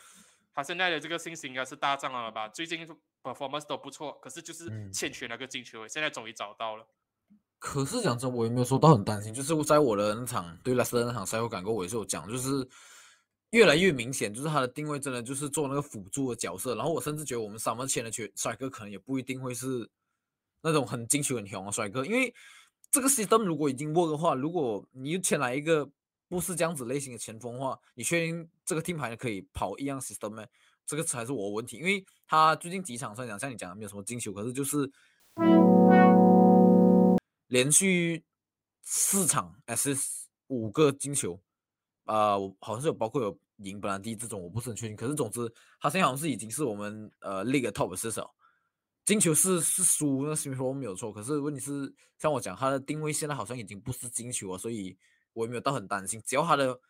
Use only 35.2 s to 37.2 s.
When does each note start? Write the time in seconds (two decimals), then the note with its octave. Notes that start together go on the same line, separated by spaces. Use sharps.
35.39 A2 F#3 B3 E4
35.89 F#4